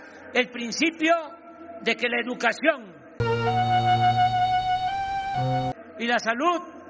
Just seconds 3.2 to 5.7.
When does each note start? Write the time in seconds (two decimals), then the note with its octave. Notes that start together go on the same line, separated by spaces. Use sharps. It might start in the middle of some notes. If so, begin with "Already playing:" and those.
Already playing: A#2 A#4
3.46 F#5
4.40 F#5
4.87 G5
5.34 C3 F#5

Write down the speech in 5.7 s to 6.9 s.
y la salud